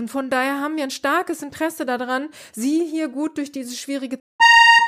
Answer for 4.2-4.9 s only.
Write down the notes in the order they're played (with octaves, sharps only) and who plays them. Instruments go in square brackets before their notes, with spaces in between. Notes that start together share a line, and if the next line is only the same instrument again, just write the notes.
[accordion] A#5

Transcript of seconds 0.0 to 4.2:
Und von daher haben wir ein starkes Interesse daran, Sie hier gut durch diese schwierige